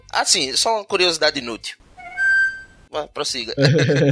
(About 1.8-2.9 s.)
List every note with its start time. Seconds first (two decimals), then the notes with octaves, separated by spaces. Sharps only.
1.97 F#5
2.04 F5
2.10 F#5
2.16 G6